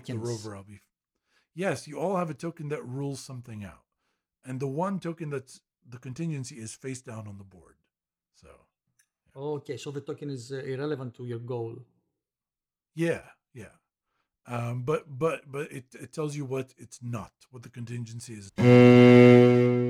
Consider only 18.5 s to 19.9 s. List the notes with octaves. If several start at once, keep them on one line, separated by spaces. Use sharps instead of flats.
B2